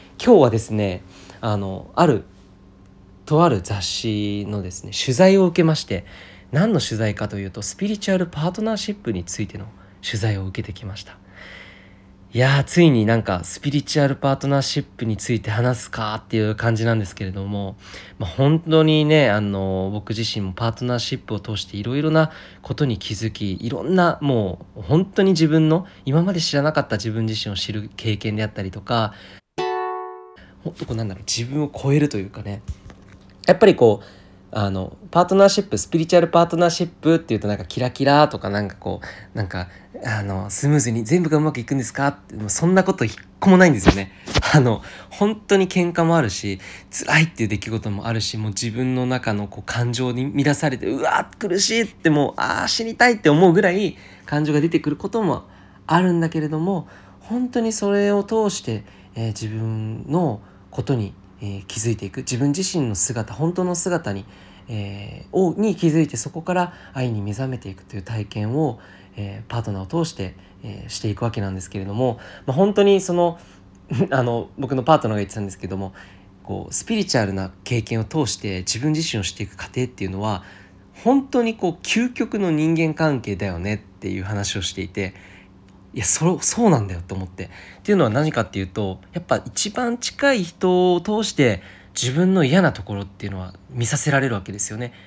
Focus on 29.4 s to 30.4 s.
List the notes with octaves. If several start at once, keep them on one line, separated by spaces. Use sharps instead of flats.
F#4 A4 A5 B5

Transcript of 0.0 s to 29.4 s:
今日はですねあのあるとある雑誌のですね取材を受けまして何の取材かというとスピリチュアルパートナーシップについての取材を受けてきました。いやーついになんかスピリチュアルパートナーシップについて話すかっていう感じなんですけれども、まあ、本当にねあの僕自身もパートナーシップを通していろいろなことに気づきいろんなもう本当に自分の今まで知らなかった自分自身を知る経験であったりとか